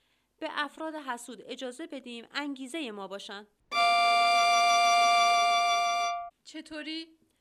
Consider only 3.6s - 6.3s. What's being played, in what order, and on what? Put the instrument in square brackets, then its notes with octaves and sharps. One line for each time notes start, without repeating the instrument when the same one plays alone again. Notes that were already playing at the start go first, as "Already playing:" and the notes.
[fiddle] F5 D6